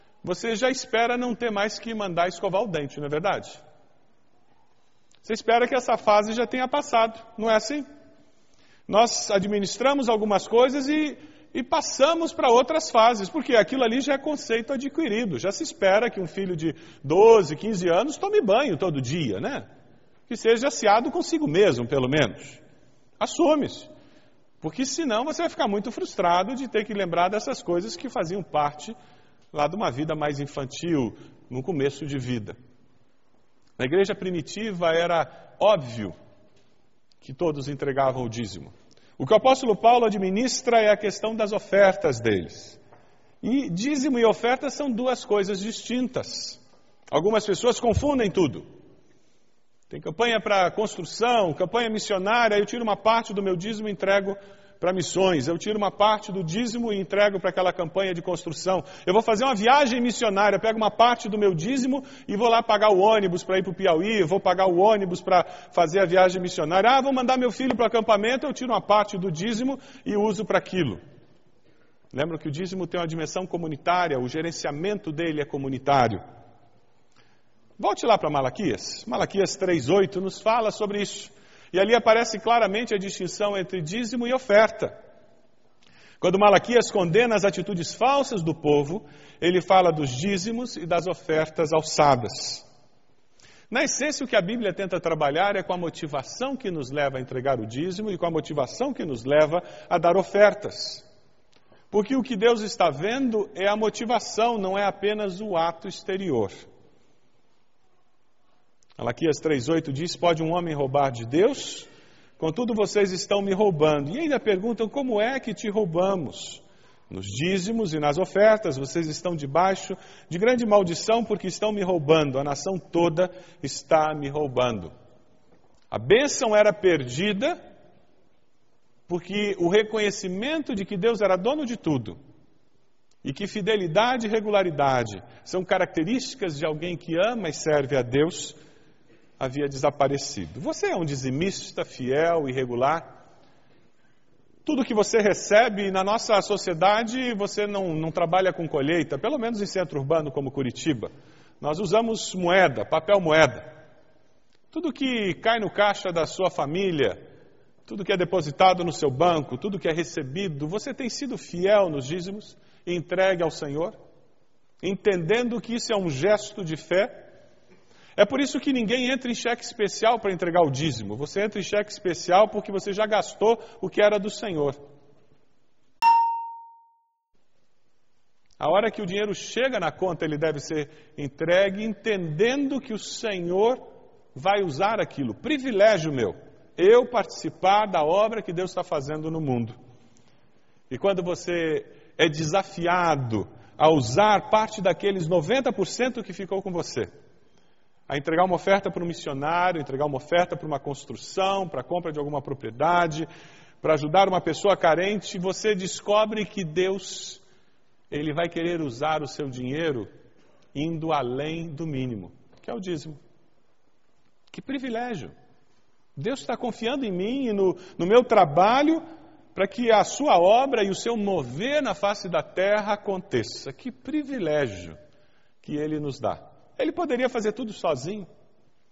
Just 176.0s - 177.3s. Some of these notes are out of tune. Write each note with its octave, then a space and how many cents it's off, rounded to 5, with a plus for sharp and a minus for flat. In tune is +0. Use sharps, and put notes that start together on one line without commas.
A#5 -20